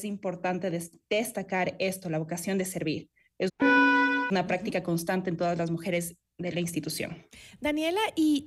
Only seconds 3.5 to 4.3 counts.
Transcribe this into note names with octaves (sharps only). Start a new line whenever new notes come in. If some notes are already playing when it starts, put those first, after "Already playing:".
C#4 B4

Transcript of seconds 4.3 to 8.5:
una práctica constante en todas las mujeres de la institución. Daniela, y